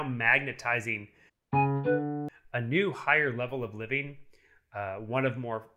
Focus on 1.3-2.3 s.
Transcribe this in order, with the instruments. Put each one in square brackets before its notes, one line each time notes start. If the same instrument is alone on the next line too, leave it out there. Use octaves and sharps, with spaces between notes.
[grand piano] C#3 [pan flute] G#5
[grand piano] D3 [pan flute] B4